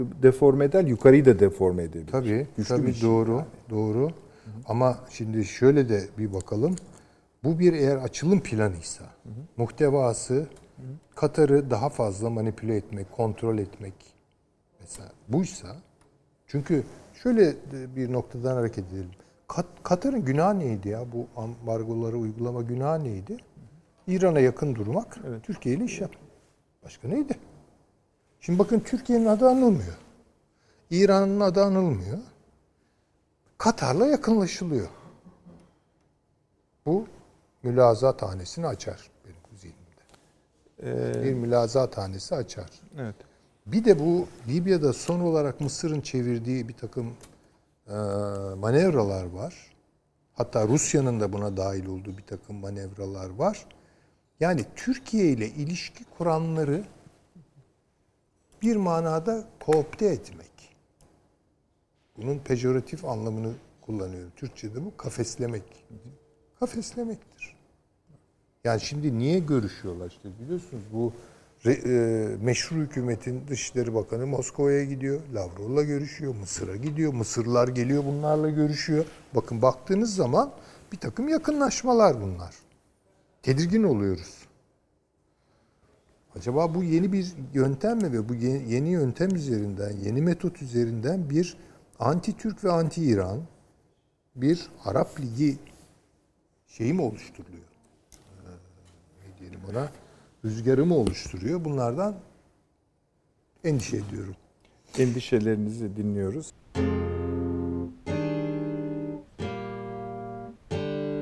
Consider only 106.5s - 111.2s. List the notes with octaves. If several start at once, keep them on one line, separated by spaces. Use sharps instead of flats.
F2 C3 F3 G#3
D#3 G3 D4 G#4
A#2 G3 A#3
D3 G3 D4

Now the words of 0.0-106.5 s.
deforme eder, yukarıyı da deforme edebilir. Tabii, Güçlü tabii bir şey doğru, yani. doğru. Ama şimdi şöyle de bir bakalım. Bu bir eğer açılım planıysa, muhtevası Katar'ı daha fazla manipüle etmek, kontrol etmek mesela buysa, çünkü şöyle bir noktadan hareket edelim. Kat- Katar'ın günahı neydi ya? Bu ambargoları uygulama günahı neydi? İran'a yakın durmak, Türkiye ile iş yapmak. Başka neydi? Şimdi bakın Türkiye'nin adı anılmıyor. İran'ın adı anılmıyor. Katar'la yakınlaşılıyor. Bu mülazat tanesini açar benim zihnimde. Bir mülazat tanesi açar. Evet. Bir de bu Libya'da son olarak Mısır'ın çevirdiği bir takım manevralar var. Hatta Rusya'nın da buna dahil olduğu bir takım manevralar var. Yani Türkiye ile ilişki kuranları bir manada koopte etmek. Bunun pejoratif anlamını kullanıyorum. Türkçe'de bu kafeslemek. Kafeslemektir. Yani şimdi niye görüşüyorlar işte biliyorsunuz bu e, meşru hükümetin Dışişleri Bakanı Moskova'ya gidiyor. Lavrov'la görüşüyor. Mısır'a gidiyor. Mısırlar geliyor bunlarla görüşüyor. Bakın baktığınız zaman bir takım yakınlaşmalar bunlar. Tedirgin oluyoruz. Acaba bu yeni bir yöntem mi ve bu yeni yöntem üzerinden, yeni metot üzerinden bir anti-Türk ve anti-İran bir Arap Ligi şeyi mi oluşturuluyor? Ee, ne diyelim ona? Rüzgarı mı oluşturuyor? Bunlardan endişe ediyorum. Endişelerinizi dinliyoruz.